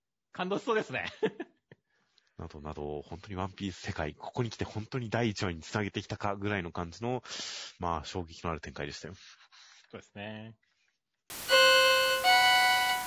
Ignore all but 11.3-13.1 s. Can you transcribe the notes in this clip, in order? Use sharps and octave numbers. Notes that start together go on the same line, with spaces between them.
C5 F#6
F#5 B5